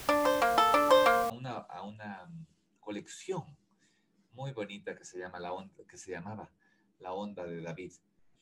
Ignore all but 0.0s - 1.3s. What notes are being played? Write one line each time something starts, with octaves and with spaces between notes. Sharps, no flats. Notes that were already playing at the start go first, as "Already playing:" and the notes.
D4
C5
A#3
A4
D4
C5
A#3